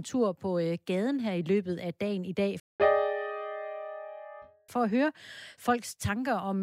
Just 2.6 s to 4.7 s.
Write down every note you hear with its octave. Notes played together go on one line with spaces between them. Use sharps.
G#4 D5 D#5 G5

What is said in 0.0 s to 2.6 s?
tur på gaden her i løbet af dagen i dag